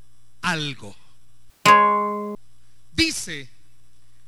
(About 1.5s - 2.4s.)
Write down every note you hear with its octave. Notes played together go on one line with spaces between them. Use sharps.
G#3 C#5